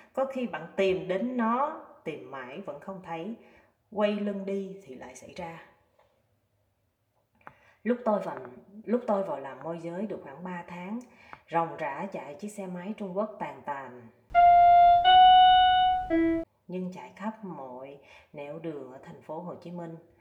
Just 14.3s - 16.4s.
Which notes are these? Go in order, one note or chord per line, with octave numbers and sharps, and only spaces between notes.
F5
F#5
E4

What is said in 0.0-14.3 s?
có khi bạn tìm đến nó, tìm mãi vẫn không thấy quay lưng đi thì lại xảy ra. Lúc tôi vào, lúc tôi vào làm môi giới được khoảng 3 tháng, ròng rã chạy chiếc xe máy Trung Quốc tàn tàn,